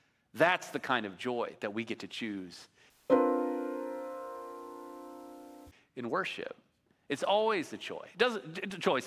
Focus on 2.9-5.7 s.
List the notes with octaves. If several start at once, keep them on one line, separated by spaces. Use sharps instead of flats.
C4 D4 F4 A#4 B4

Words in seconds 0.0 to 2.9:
That's the kind of joy that we get to choose